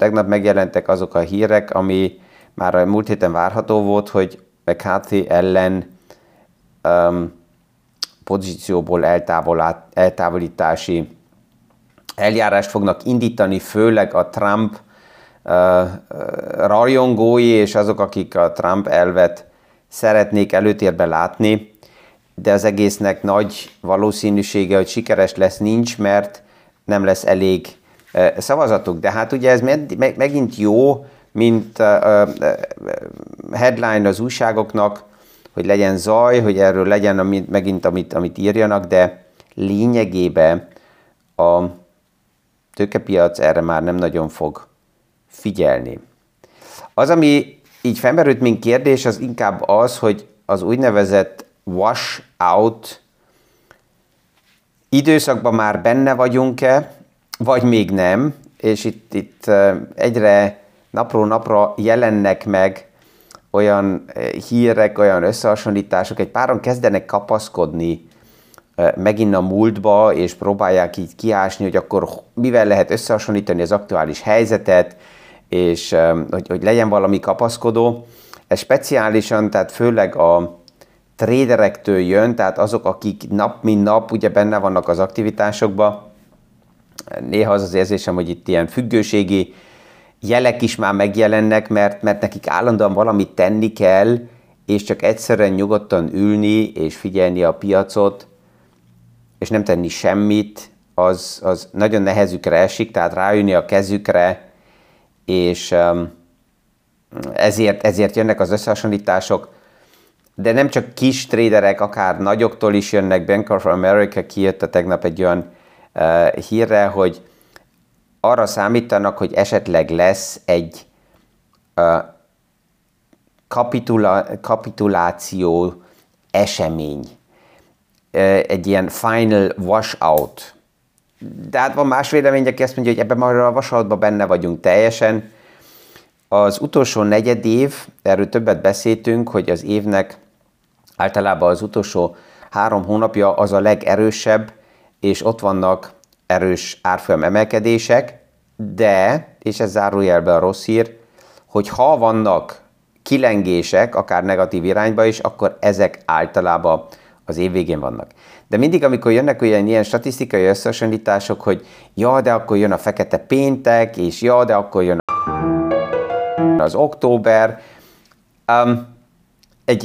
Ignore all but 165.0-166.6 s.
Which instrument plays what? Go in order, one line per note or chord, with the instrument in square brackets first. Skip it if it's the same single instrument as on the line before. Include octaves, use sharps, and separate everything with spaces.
[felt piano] D6
D#2
E3
C#5
B4
F5
E3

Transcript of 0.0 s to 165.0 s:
tegnap megjelentek azok a hírek, ami már a múlt héten várható volt, hogy McCarthy ellen um, pozícióból eltávolítási eljárást fognak indítani, főleg a Trump uh, rajongói és azok, akik a Trump elvet szeretnék előtérbe látni, de az egésznek nagy valószínűsége, hogy sikeres lesz, nincs, mert nem lesz elég szavazatuk. De hát ugye ez megint jó, mint headline az újságoknak, hogy legyen zaj, hogy erről legyen amit, megint, amit, amit írjanak, de lényegében a tőkepiac erre már nem nagyon fog figyelni. Az, ami így felmerült, mint kérdés, az inkább az, hogy az úgynevezett wash out időszakban már benne vagyunk-e, vagy még nem, és itt, itt egyre napról napra jelennek meg olyan hírek, olyan összehasonlítások, egy páron kezdenek kapaszkodni megint a múltba, és próbálják így kiásni, hogy akkor mivel lehet összehasonlítani az aktuális helyzetet, és hogy, hogy legyen valami kapaszkodó. Ez speciálisan, tehát főleg a tréderektől jön, tehát azok, akik nap mint nap ugye benne vannak az aktivitásokban, néha az az érzésem, hogy itt ilyen függőségi jelek is már megjelennek, mert, mert nekik állandóan valamit tenni kell, és csak egyszerűen nyugodtan ülni és figyelni a piacot, és nem tenni semmit, az, az nagyon nehezükre esik, tehát rájönni a kezükre, és um, ezért, ezért jönnek az összehasonlítások, de nem csak kis tréderek, akár nagyoktól is jönnek, Bank of America kijött a tegnap egy olyan hírre, hogy arra számítanak, hogy esetleg lesz egy kapitula, kapituláció esemény, egy ilyen final washout. De hát van más vélemény, aki azt mondja, hogy ebben már a washoutban benne vagyunk teljesen. Az utolsó negyed év, erről többet beszéltünk, hogy az évnek általában az utolsó három hónapja az a legerősebb, és ott vannak erős árfolyam emelkedések, de, és ez zárójelbe a rossz hír, hogy ha vannak kilengések, akár negatív irányba is, akkor ezek általában az év végén vannak. De mindig, amikor jönnek olyan ilyen statisztikai összehasonlítások, hogy ja, de akkor jön a fekete péntek, és ja, de akkor jön